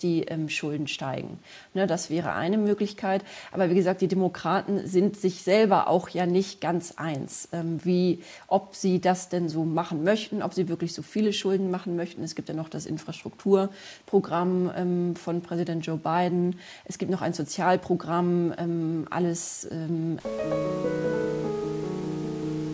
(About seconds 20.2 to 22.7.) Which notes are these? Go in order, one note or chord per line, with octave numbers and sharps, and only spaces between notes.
A3 C#5
D#5
D#3
C#5
F#3
D#3 B4
A3 B4
A4
D#3
A3 G#4
D#3
F#3
D#3
A3
D#3